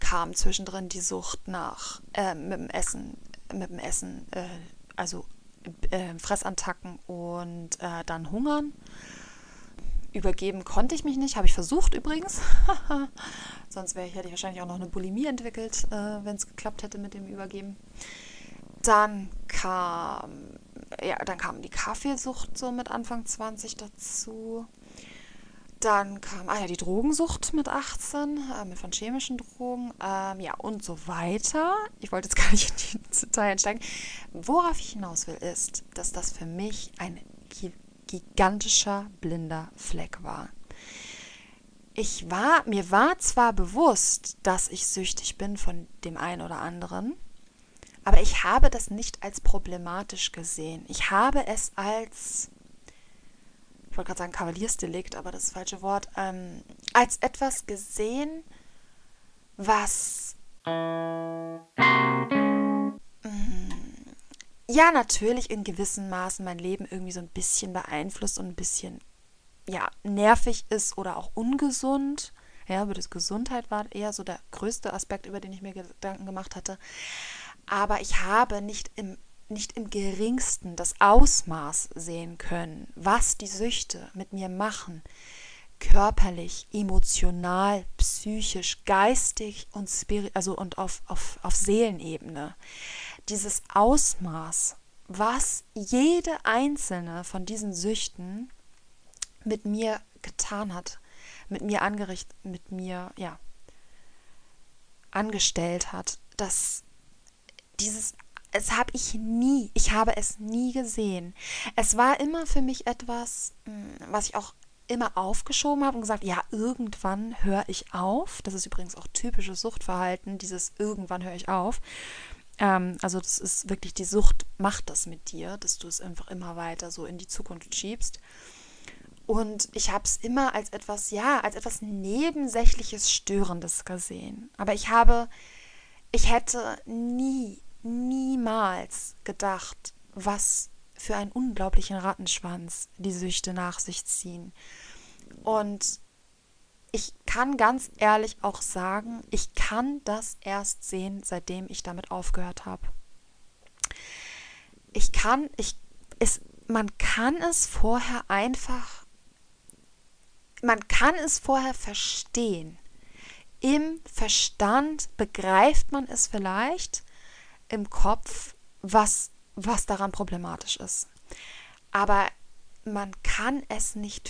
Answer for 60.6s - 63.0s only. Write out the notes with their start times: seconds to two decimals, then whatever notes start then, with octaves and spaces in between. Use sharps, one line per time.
60.67 E3
61.78 C3 A#3 F#4 C6
62.31 G#3 C#4